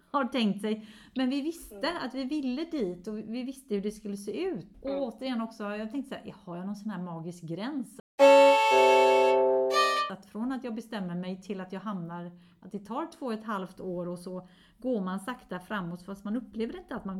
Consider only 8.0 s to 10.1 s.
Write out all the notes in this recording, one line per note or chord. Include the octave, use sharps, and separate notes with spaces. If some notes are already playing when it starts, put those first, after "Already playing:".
C#4 A4 C#5
C3
D5 D#5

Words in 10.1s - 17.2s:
Att från att jag bestämmer mig till att jag hamnar, att det tar två och ett halvt år och så går man sakta framåt fast man upplever inte att man